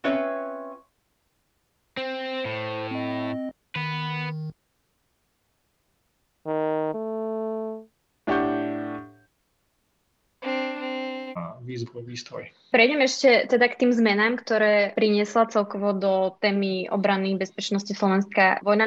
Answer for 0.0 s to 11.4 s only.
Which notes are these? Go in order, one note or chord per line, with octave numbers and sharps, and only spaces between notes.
C4 C#4 F4 B4 C#5 E5
C4 C5
A2
C4 D#5
D#3 B3 B4
D#3
A3
A2 D4 G4 F#5 C#6 G6
C4 D4
C4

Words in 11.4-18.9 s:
výzbroj výstroj. Prejdem ešte teda k tým zmenám, ktoré priniesla celkovo do témy obrany bezpečnosti Slovenska vojna